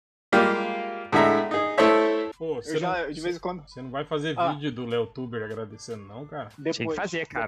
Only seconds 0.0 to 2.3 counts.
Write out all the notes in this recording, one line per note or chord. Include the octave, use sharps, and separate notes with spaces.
G3 G#3 A#3 F4 G4
A2 D3 G#3 G#4 E5 A#5
D#4 G#4
A3 E4 A4 C5 C#5 E5